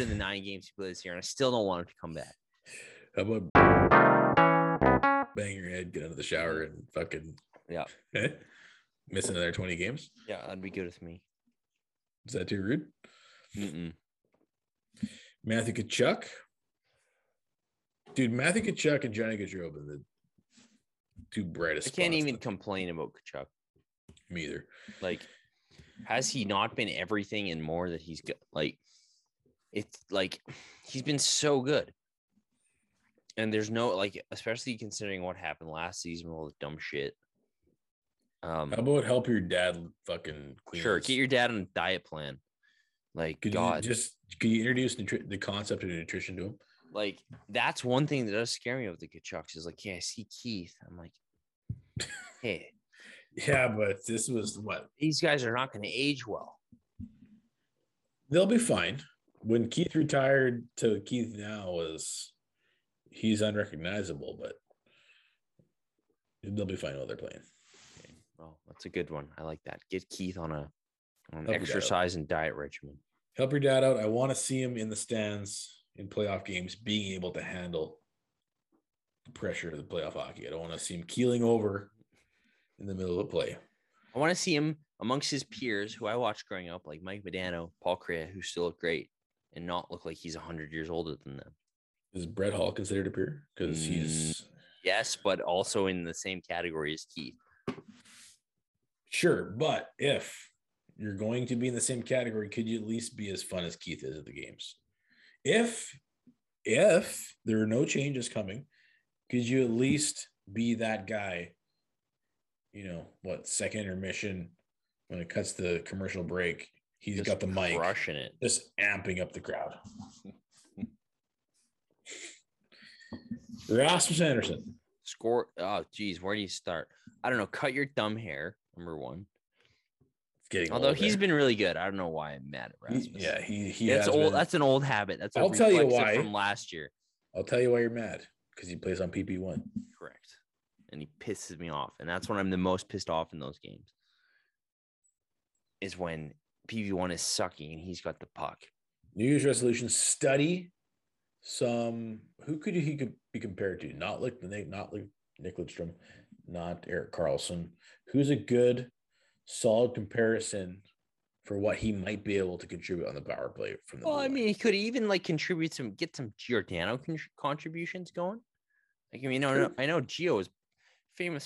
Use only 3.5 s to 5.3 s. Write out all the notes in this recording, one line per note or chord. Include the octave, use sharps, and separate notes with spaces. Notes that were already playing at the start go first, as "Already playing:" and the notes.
G1 F2 C#4 E4 F#4 G4
C3 D#3 G3 A3 D#4 F4
E3 C#4 C#5
C2 B3
C#4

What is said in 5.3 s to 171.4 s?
bang your head, get out of the shower, and fucking Yeah. miss another 20 games? Yeah, that'd be good with me. Is that too rude? Mm-mm. Matthew Tkachuk. Dude, Matthew Tkachuk and Johnny Gaudreau have the two brightest. I can't even with complain about Tkachuk. me either. Like, has he not been everything and more that he's got? Like, it's like he's been so good. And there's no like, especially considering what happened last season with all the dumb shit. Um, How about help your dad fucking clean sure, get your dad on a diet plan. Like, Could God, you just could you introduce nutri- the concept of nutrition to him? like that's one thing that does scare me with the Tkachuks is like, yeah, I see Keith. I'm like, hey, Yeah, but this was what these guys are not going to age well. they'll be fine. When Keith retired to Keith now was he's unrecognizable, but they'll be fine while they're playing. Well, that's a good one. I like that. Get Keith on a on an Help your dad out. exercise and diet regimen. Help your dad out. I want to see him in the stands in playoff games, being able to handle the pressure of the playoff hockey. I don't want to see him keeling over in the middle of play. I want to see him amongst his peers who I watched growing up, like Mike Modano, Paul Kariya, who still look great and not look like he's 100 years older than them. Is Brett Hull considered a peer? Because he's mm, Yes, but also in the same category as Keith. sure, but if you're going to be in the same category, could you at least be as fun as Keith is at the games? If if there are no changes coming, could you at least be that guy? You know what? Second intermission when it cuts the commercial break, he's Just got the mic, crushing it. just amping up the crowd. Rasmus Andersson. Score. Oh, geez, where do you start? I don't know. Cut your dumb hair. Number one. It's getting Although he's there. been really good. I don't know why I'm mad at He- Rasmus. yeah, he he that's old. been- That's an old habit. That's I'll tell you why. from last year. I'll tell you why you're mad because he plays on PP one. Correct. And he pisses me off. And that's when I'm the most pissed off in those games. Is when PP1 is sucking and he's got the puck. New Year's resolution: study some. Who could he could be compared to? Not like the not like Nick Lidstrom, not Erik Karlsson. Who's a good, solid comparison for what he might be able to contribute on the power play from the? Well, I mean, he could even like contribute some, get some Giordano con- contributions going. Like, I mean, I know, I know Gio is famous